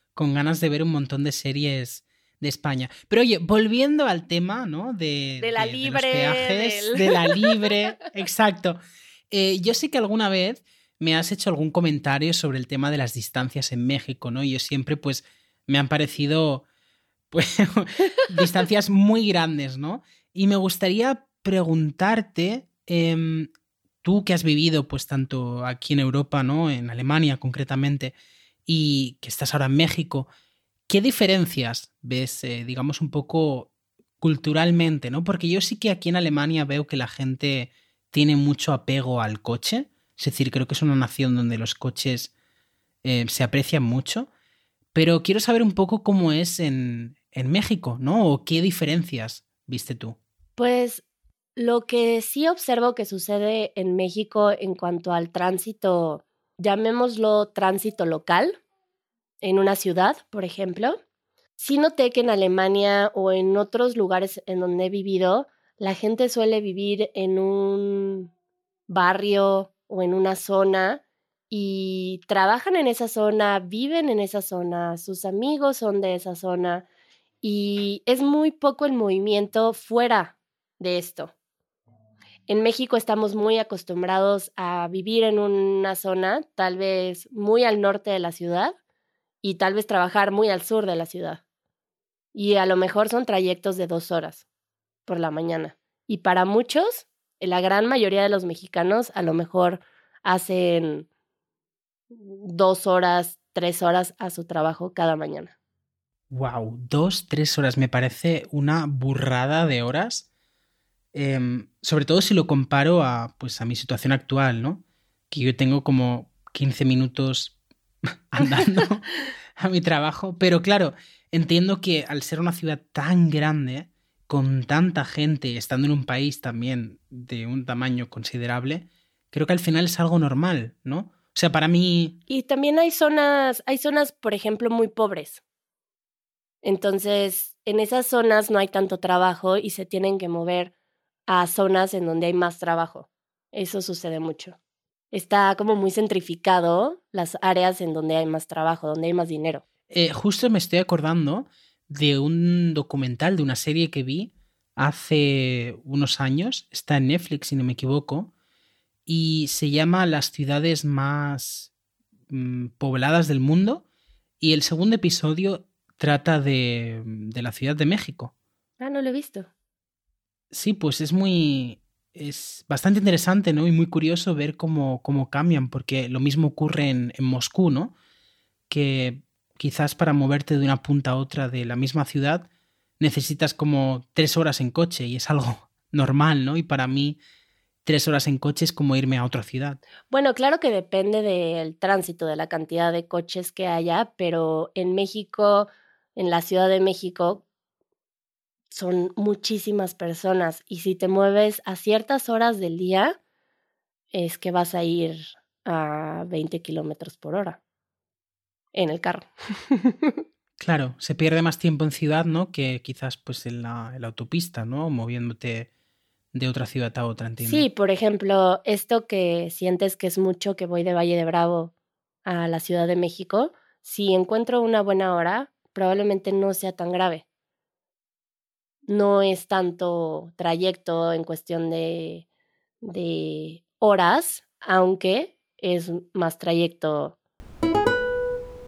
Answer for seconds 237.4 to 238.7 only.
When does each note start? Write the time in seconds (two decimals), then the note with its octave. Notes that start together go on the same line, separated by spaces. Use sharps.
237.63 E4
237.75 G#4
237.86 B4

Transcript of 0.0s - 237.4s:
con ganas de ver un montón de series de España. Pero oye, volviendo al tema, ¿no? De, De la los libre, peajes, del- de la libre, exacto. Eh, yo sé que alguna vez me has hecho algún comentario sobre el tema de las distancias en México, ¿no? Y yo siempre, pues, me han parecido, pues, distancias muy grandes, ¿no? Y me gustaría preguntarte, em, tú que has vivido pues tanto aquí en Europa, ¿no? En Alemania concretamente, y que estás ahora en México, ¿qué diferencias ves, eh, digamos, un poco culturalmente, ¿no? Porque yo sí que aquí en Alemania veo que la gente tiene mucho apego al coche. Es decir, creo que es una nación donde los coches eh, se aprecian mucho. Pero quiero saber un poco cómo es en, en México, ¿no? O qué diferencias viste tú. Pues lo que sí observo que sucede en México en cuanto al tránsito, llamémoslo tránsito local, en una ciudad, por ejemplo, sí noté que en Alemania o en otros lugares en donde he vivido, la gente suele vivir en un barrio o en una zona y trabajan en esa zona, viven en esa zona, sus amigos son de esa zona y es muy poco el movimiento fuera de esto. En México estamos muy acostumbrados a vivir en una zona, tal vez muy al norte de la ciudad, y tal vez trabajar muy al sur de la ciudad. Y a lo mejor son trayectos de dos horas por la mañana. Y para muchos, la gran mayoría de los mexicanos a lo mejor hacen dos horas, tres horas a su trabajo cada mañana. Wow, dos, tres horas. Me parece una burrada de horas. Em, sobre todo si lo comparo a, pues, a mi situación actual, ¿no? Que yo tengo como 15 minutos andando a mi trabajo. Pero claro, entiendo que al ser una ciudad tan grande, con tanta gente, estando en un país también de un tamaño considerable, creo que al final es algo normal, ¿no? O sea, para mí. Y también hay zonas, hay zonas, por ejemplo, muy pobres. Entonces, en esas zonas no hay tanto trabajo y se tienen que mover a zonas en donde hay más trabajo. Eso sucede mucho. Está como muy centrificado las áreas en donde hay más trabajo, donde hay más dinero. Eh, justo me estoy acordando de un documental, de una serie que vi hace unos años, está en Netflix si no me equivoco, y se llama Las ciudades más mm, pobladas del mundo, y el segundo episodio trata de, de la Ciudad de México. Ah, no lo he visto. Sí, pues es muy. Es bastante interesante, ¿no? Y muy curioso ver cómo, cómo cambian, porque lo mismo ocurre en, en Moscú, ¿no? Que quizás para moverte de una punta a otra de la misma ciudad necesitas como tres horas en coche y es algo normal, ¿no? Y para mí tres horas en coche es como irme a otra ciudad. Bueno, claro que depende del tránsito, de la cantidad de coches que haya, pero en México, en la Ciudad de México, son muchísimas personas y si te mueves a ciertas horas del día, es que vas a ir a 20 kilómetros por hora en el carro. claro, se pierde más tiempo en ciudad, ¿no? Que quizás pues en la, en la autopista, ¿no? Moviéndote de otra ciudad a otra, entiendo. Sí, por ejemplo, esto que sientes que es mucho que voy de Valle de Bravo a la Ciudad de México, si encuentro una buena hora, probablemente no sea tan grave. No es tanto trayecto en cuestión de, de horas, aunque es más trayecto